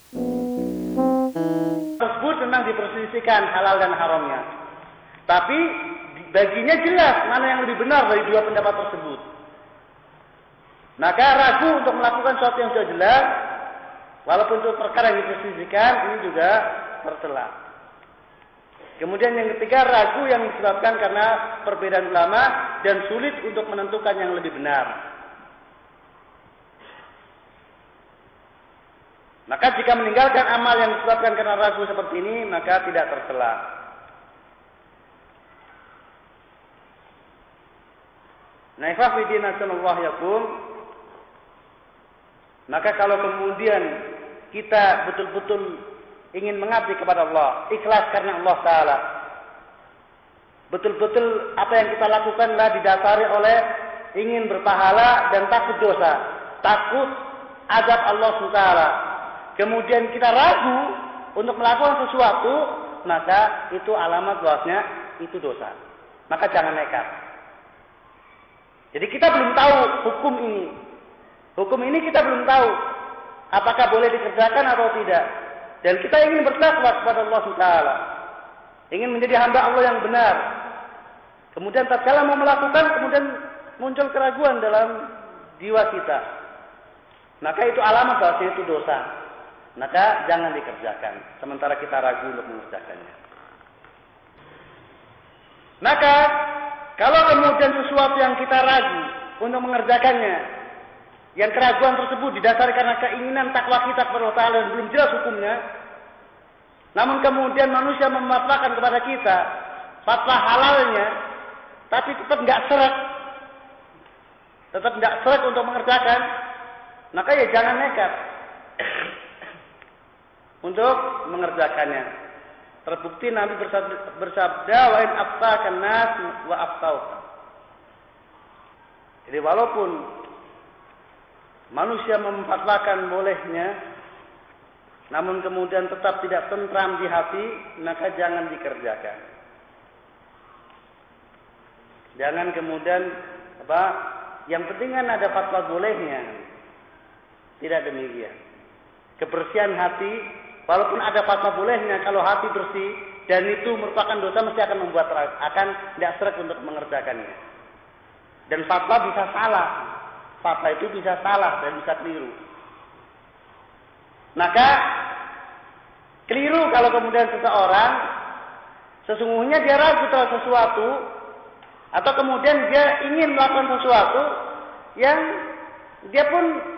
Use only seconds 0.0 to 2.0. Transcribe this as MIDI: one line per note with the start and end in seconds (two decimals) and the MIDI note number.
0.15 0.43 34
0.15 0.74 59
0.57 1.14 35
0.96 1.27 60
1.36 1.81 52
1.36 1.97 63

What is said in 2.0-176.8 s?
tersebut memang diperselisihkan halal dan haramnya. Tapi baginya jelas mana yang lebih benar dari dua pendapat tersebut. Maka ragu untuk melakukan sesuatu yang sudah jelas, walaupun itu perkara yang diperselisihkan, ini juga tercela. Kemudian yang ketiga ragu yang disebabkan karena perbedaan ulama dan sulit untuk menentukan yang lebih benar. Maka jika meninggalkan amal yang disebabkan karena ragu seperti ini, maka tidak tercela. Naifafidin yakum. Maka kalau kemudian kita betul-betul ingin mengabdi kepada Allah, ikhlas karena Allah Taala. Betul-betul apa yang kita lakukanlah didasari oleh ingin berpahala dan takut dosa, takut azab Allah Taala. Kemudian kita ragu untuk melakukan sesuatu, maka itu alamat luasnya itu dosa. Maka jangan nekat. Jadi kita belum tahu hukum ini. Hukum ini kita belum tahu apakah boleh dikerjakan atau tidak. Dan kita ingin bertakwa kepada Allah Taala. Ingin menjadi hamba Allah yang benar. Kemudian tatkala mau melakukan, kemudian muncul keraguan dalam jiwa kita. Maka itu alamat bahwa itu dosa. Maka jangan dikerjakan. Sementara kita ragu untuk mengerjakannya. Maka kalau kemudian sesuatu yang kita ragu untuk mengerjakannya, yang keraguan tersebut didasari karena keinginan takwa kita kepada Allah Ta'ala dan belum jelas hukumnya. Namun kemudian manusia mematwakan kepada kita fatwa halalnya, tapi tetap nggak seret, tetap nggak seret untuk mengerjakan, maka ya jangan nekat untuk mengerjakannya. Terbukti Nabi bersabda, wa in aftakan nas wa aftauka. Jadi walaupun manusia memfatwakan bolehnya namun kemudian tetap tidak tentram di hati maka jangan dikerjakan. Jangan kemudian apa yang penting kan ada fatwa bolehnya. Tidak demikian. Kebersihan hati walaupun ada fatwa bolehnya kalau hati bersih dan itu merupakan dosa mesti akan membuat akan tidak seret untuk mengerjakannya. Dan fatwa bisa salah fatwa itu bisa salah dan bisa keliru. Maka keliru kalau kemudian seseorang sesungguhnya dia ragu terhadap sesuatu atau kemudian dia ingin melakukan sesuatu yang dia pun